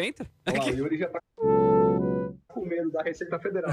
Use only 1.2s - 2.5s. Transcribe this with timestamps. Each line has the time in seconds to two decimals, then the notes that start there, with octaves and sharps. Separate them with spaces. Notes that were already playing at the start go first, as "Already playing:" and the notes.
1.40 C#2 B2 F#3 A4
1.98 B4